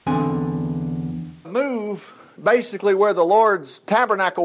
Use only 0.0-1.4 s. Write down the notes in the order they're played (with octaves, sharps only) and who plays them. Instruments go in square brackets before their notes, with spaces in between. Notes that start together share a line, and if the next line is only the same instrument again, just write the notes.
[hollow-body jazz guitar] E2 D3 C4 G#5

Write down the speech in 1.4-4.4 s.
move basically where the Lord's tabernacle